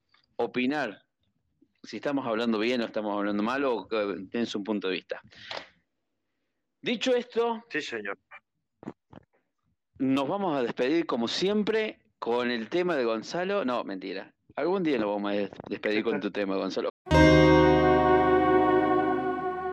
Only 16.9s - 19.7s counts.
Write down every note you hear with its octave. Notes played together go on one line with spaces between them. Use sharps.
D#2 C3 D#4 F#4 C5